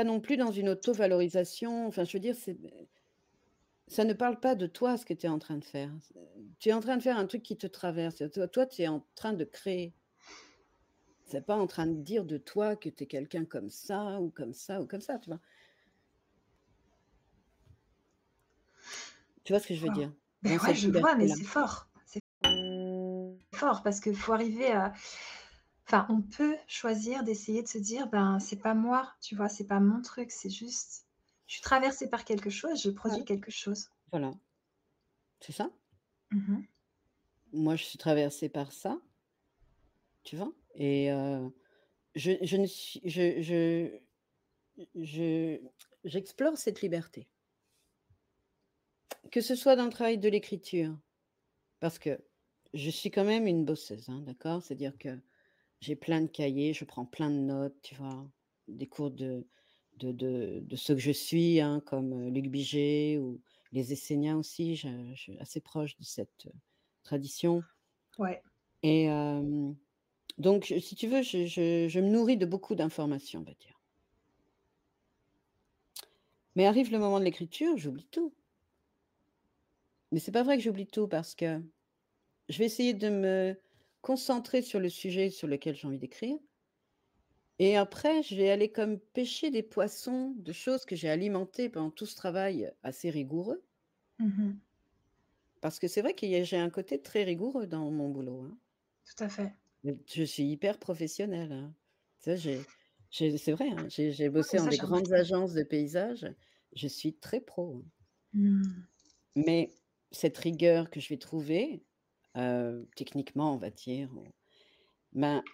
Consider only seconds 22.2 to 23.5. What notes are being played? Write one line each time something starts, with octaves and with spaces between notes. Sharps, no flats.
F#3 F#7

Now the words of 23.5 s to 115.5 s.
fort parce qu'il faut arriver à. Enfin, on peut choisir d'essayer de se dire, ben, c'est pas moi, tu vois, c'est pas mon truc, c'est juste, je suis traversée par quelque chose, je produis quelque chose. Voilà. C'est ça? Mmh moi, je suis traversée par ça, tu vois? Et euh, je, je ne suis, je, je, je- j'explore cette liberté. Que ce soit dans le travail de l'écriture, parce que je suis quand même une bosseuse, hein, d'accord? C'est-à-dire que j'ai plein de cahiers, je prends plein de notes, tu vois, des cours de, de, de, de ceux que je suis, hein, comme euh, Luc Biget ou les Esséniens aussi, je, je suis assez proche de cette euh, tradition. Ouais. Et euh, donc, si tu veux, je, je- je me nourris de beaucoup d'informations, on va dire. Mais arrive le moment de l'écriture, j'oublie tout. Mais c'est pas vrai que j'oublie tout parce que je vais essayer de me concentrer sur le sujet sur lequel j'ai envie d'écrire. Et après, je vais aller comme pêcher des poissons, de choses que j'ai alimentées pendant tout ce travail assez rigoureux. Mhm. Parce que c'est vrai que j'ai un côté très rigoureux dans mon boulot. hein. Tout à fait. Je suis hyper professionnelle. hein. J'ai- c'est vrai, hein, j'ai bossé dans des grandes agences de paysage. Je suis très pro. hein. Hmm. Mais cette rigueur que je vais trouver, euh, techniquement, on va dire, ben,